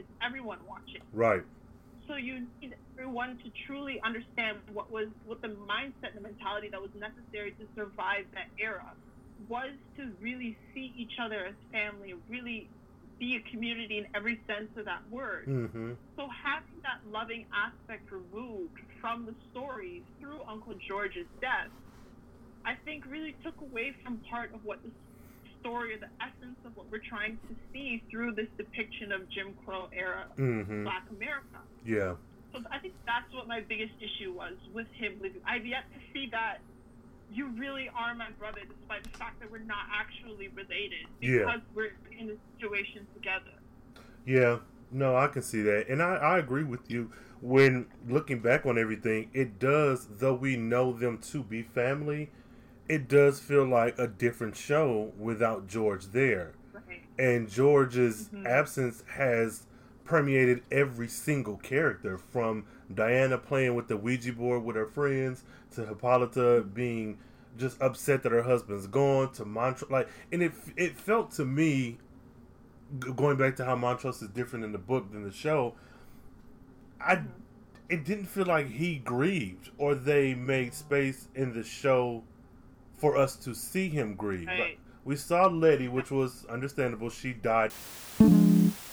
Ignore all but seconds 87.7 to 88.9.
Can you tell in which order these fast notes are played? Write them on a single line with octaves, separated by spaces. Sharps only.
A3 D4 F3 G#3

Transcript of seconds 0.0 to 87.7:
it's everyone watching. Right. so you need everyone to truly understand what was what the mindset and the mentality that was necessary to survive that era was to really see each other as family, really be a community in every sense of that word. Mm-hmm. So having that loving aspect removed from the story through Uncle George's death, I think really took away from part of what the story or the essence of what we're trying to see through this depiction of Jim Crow era Mhm. Black America. Yeah. So I think that's what my biggest issue was with him living. I've yet to see that you really are my brother, despite the fact that we're not actually related Yeah. because we're in this situation together. Yeah, no, I can see that, and I, I agree with you. When looking back on everything, it does, though we know them to be family, it does feel like a different show without George there. Right. And George's mm-hmm. absence has permeated every single character, from Diana playing with the Ouija board with her friends to Hippolyta being just upset that her husband's gone to Montrose. Like, and it it felt to me going back to how Montrose is different in the book than the show, I it didn't feel like he grieved or they made space in the show for us to see him grieve. Right. Like, we saw Leti, which was understandable. She died